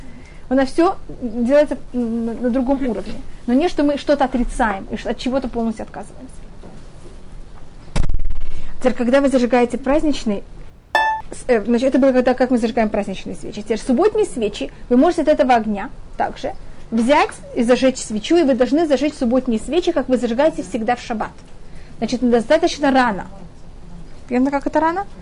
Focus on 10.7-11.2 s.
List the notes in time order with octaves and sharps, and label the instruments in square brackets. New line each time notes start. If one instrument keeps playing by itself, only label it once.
[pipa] A5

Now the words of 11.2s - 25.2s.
э, значит, это было когда, как мы зажигаем праздничные свечи. Теперь, субботние свечи, вы можете от этого огня также взять и зажечь свечу, и вы должны зажечь субботние свечи, как вы зажигаете всегда в шаббат. Значит, достаточно рано. Понятно, как это рано?